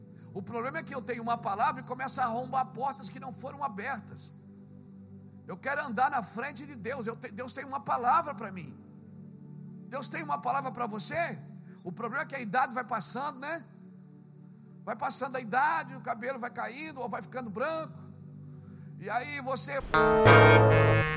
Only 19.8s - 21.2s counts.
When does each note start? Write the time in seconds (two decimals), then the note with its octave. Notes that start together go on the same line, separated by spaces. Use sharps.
19.94 D#3 A3 A4 D#5
20.26 C#2 A2 C#3 F3 D#4 A#4
20.69 D#3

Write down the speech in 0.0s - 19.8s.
O problema é que eu tenho uma palavra e começo a arrombar portas que não foram abertas. Eu quero andar na frente de Deus. Te, Deus tem uma palavra para mim. Deus tem uma palavra para você. O problema é que a idade vai passando, né? Vai passando a idade, o cabelo vai caindo ou vai ficando branco. E aí você